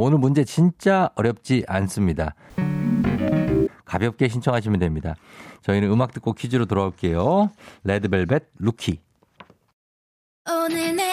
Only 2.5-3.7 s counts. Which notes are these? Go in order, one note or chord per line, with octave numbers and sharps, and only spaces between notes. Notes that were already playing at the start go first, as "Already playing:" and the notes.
D3 F#3
G3 A#3 B3
F#1 C3
F#2 D#4 C#5 D#5
D#3 F#3
C#2 B2 D#4 E4 G4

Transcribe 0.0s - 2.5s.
오늘 문제 진짜 어렵지 않습니다.